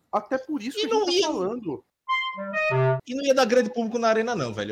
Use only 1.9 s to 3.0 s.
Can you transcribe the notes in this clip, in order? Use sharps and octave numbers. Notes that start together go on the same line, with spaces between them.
C6
G3
D#5
C3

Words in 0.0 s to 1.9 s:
até por isso e que não tá ia, falando.